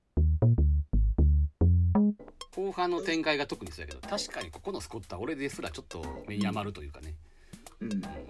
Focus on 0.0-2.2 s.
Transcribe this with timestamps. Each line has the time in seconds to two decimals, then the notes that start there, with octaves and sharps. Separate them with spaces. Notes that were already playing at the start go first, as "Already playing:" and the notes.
0.17 D#2
0.42 A#2
0.58 D2
0.93 G#1
1.18 D2
1.61 F2
1.95 G#3